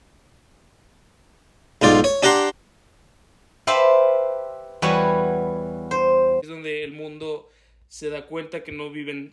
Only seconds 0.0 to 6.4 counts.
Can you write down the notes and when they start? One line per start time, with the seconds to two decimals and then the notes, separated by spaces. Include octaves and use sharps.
1.82 B1 G#2 F4 D5
2.04 C#5
2.23 D4 G4 F#5 A#5 C6
3.67 G4 B4 C5 E5 F5 A5
4.82 E2 G3 F#4 B4 C#5 G#5
5.91 C5